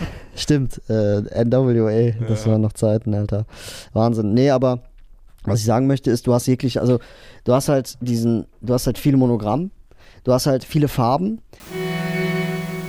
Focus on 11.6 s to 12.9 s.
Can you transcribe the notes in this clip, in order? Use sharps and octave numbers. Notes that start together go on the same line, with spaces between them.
E3 F#3 F#4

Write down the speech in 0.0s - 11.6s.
Stimmt, äh, NWA, das Ja. waren noch Zeiten, Alter. Wahnsinn. Nee, aber was ich sagen möchte, ist, du hast wirklich, also du hast halt diesen, du hast halt viele Monogramm, du hast halt viele Farben,